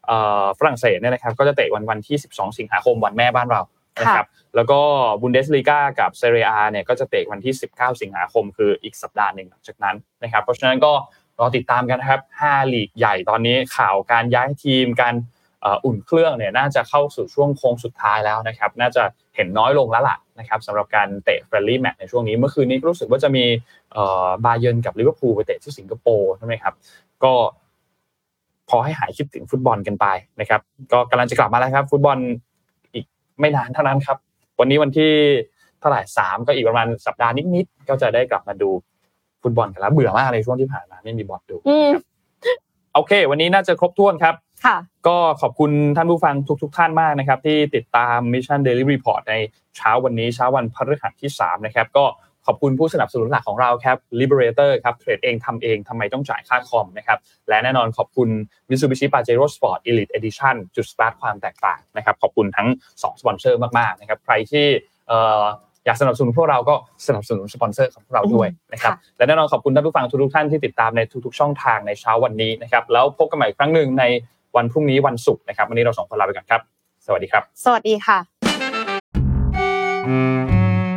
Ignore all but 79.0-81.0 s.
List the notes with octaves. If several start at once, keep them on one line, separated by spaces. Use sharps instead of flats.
E1 C2
F#3 G4 F#5
C3
G#2 F#3 C#4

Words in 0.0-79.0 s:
ฝรั่งเศสเนี่ยนะครับก็จะเตะวันวันที่ 12 สิงหาคมวันแม่บ้านเรา นะครับแล้วก็ บุนเดสลีกากับเซเรียอาเนี่ยก็จะเตะวันที่ 19 สิงหาคม คืออีกสัปดาห์หนึ่งหลังจากนั้นนะครับเพราะฉะนั้นก็ รอติดตามกันนะครับ5ลีกใหญ่ตอนนี้ข่าวการย้ายทีมการ อุ่นเครื่องเนี่ยน่าจะเข้าสู่ช่วงโค้งสุดท้ายแล้วนะครับน่าจะ เห็นน้อยลงแล้วล่ะนะครับสำหรับการเตะ friendly match ในช่วงนี้เมื่อคืนนี้รู้สึกว่าจะมี บาเยิร์นกับลิเวอร์พูลไปเตะที่สิงคโปร์ใช่ไหมครับก็พอให้หายคิดถึงฟุตบอลกันไปนะครับ ก็กำลังจะกลับมาแล้วครับ ฟุตบอลอีกไม่นานเท่านั้นครับวันนี้วันที่เท่าไหร่สามก็อีกประมาณสัปดาห์นิดๆก็จะได้กลับมาดูฟุตบอลกันแล้วเบื่อมากเลยช่วงที่ผ่านมาไม่มีบอลดูโอเค วันนี้น่าจะครบถ้วนครับ ก็ขอบคุณท่านผู้ฟังทุกๆท่านมากนะครับ ที่ติดตาม Mission Daily Report ใน เช้าวันนี้เช้าวันพฤหัสที่ 3 นะครับ ก็ ขอบคุณผู้สนับสนุนหลักของเราครับ Liberator ครับเทรดเองทำเองทำไมต้องจ่ายค่าคอมนะครับ และแน่นอนขอบคุณ Mitsubishi Pajero Sport Elite Edition จุดสตาร์ทความแตกต่างนะครับขอบคุณทั้ง 2 สปอนเซอร์มากๆนะครับใครที่ อยากสนับสนุนพวกเราก็สนับสนุนสปอนเซอร์ของพวกเราด้วยนะครับและแน่นอนขอบคุณท่านผู้ฟังทุกท่านที่ติดตามในทุกๆช่องทางในเช้าวันนี้นะครับแล้วพบกันใหม่ครั้งหนึ่งในวันพรุ่งนี้วันศุกร์นะครับวันนี้เราสองคนลาไปก่อนครับสวัสดีครับ สวัสดีค่ะ